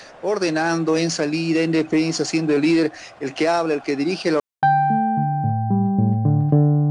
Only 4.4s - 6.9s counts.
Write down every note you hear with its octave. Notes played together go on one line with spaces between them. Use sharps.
D3 G5
A3
D3
A2
G3
A2
D3
D3